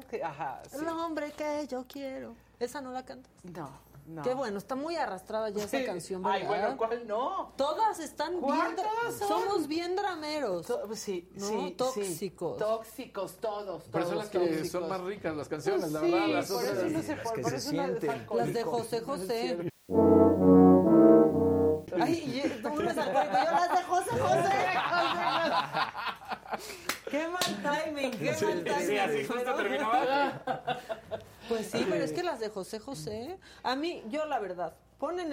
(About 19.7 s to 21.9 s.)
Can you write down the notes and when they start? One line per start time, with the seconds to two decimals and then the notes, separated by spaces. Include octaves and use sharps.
19.90 F#2 E3 A3 D#4 A4
20.36 F#2 D#3 F#3 C#4
20.82 D#2 D#3 A3 E4
21.29 F#2 D#3 A3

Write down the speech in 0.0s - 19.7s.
Ok, Ajá, sí. El hombre que yo quiero. Esa no la cantas. No, no. Qué bueno, está muy arrastrada ya esa Sí. canción, ¿verdad? Ay, bueno, ¿cuál no? Todas están bien. ¿Cuántas dra- son? Somos bien drameros. To- Sí, No, sí, sí. tóxicos. Tóxicos, todos. Pero son todos las que tóxicos. son más ricas las canciones, la Sí, verdad. Las por otras- eso no se por, no. Las de José No José.